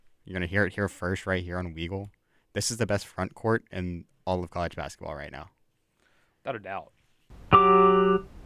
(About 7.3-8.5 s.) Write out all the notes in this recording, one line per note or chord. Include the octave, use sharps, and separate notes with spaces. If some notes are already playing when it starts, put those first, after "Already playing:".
F#3 G4 D6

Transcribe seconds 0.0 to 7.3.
You're gonna hear it here first, right here on Weagle. This is the best front court in all of college basketball right now. Without a doubt.